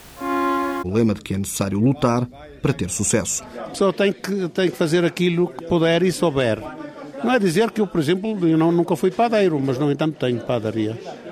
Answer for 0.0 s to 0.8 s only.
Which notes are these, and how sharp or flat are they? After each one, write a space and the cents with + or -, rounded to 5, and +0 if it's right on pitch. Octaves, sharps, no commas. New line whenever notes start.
C#4 +0 F4 +0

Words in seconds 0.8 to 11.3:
o lema de que é necessário lutar para ter sucesso. A pessoa tem que, tem que fazer aquilo que puder e souber. Não é dizer que eu, por exemplo, eu não, nunca fui padeiro, mas no entanto tenho padaria.